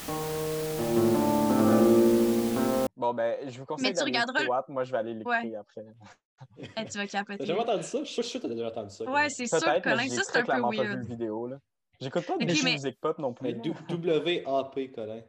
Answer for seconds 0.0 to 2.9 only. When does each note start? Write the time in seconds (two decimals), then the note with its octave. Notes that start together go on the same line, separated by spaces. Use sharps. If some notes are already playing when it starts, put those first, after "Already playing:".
0.08 D#3
0.78 A#2
0.96 A2
1.14 D3
1.50 C3
1.59 A2
1.68 A#2
2.56 C3